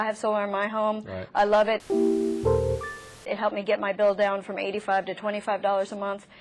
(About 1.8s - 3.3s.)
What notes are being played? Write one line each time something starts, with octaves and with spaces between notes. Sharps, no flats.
A#3 E4 G4
D#2 A#2 G4 A4 A#4 C5
D6 A6